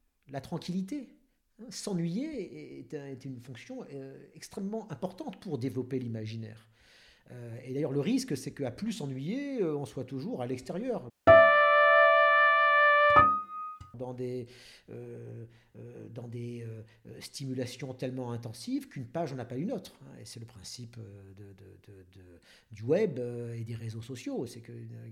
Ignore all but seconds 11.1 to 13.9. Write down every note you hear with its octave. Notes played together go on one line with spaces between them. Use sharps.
D5 E5
D#6